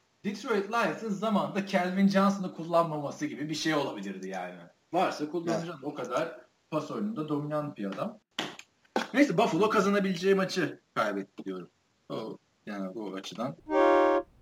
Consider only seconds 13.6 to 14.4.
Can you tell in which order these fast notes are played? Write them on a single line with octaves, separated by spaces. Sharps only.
D#4 G4 C#5 F4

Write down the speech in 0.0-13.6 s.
Detroit Lions'ın zamanında Calvin Johnson'ı kullanmaması gibi bir şey olabilirdi yani. Varsa kullanacaksın. Evet. O kadar pas oyununda dominant bir adam. Neyse Buffalo kazanabileceği maçı kaybetti diyorum. O yani bu açıdan.